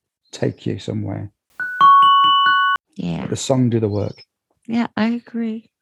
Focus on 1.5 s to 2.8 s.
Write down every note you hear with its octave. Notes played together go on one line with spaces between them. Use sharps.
F#6
C#6
F#7
F#7
F#6